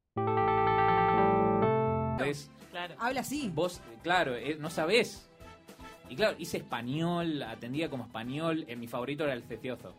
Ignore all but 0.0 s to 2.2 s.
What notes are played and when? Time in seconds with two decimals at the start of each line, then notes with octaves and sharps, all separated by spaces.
0.16 A2 G4
0.27 A4
0.37 A1 G4
0.48 A4
0.57 G4
0.65 A1 A4
0.78 G4
0.88 F3 A4
0.98 G4
1.09 A4
1.14 A2 G3 G4
1.39 A2
1.62 C3 A3 A4
1.87 F2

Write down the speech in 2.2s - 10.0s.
podés. Claro. Habla así. Vos, claro, eh, no sabés. Y claro, hice español, atendía como español. eh, mi favorito era el cecioso.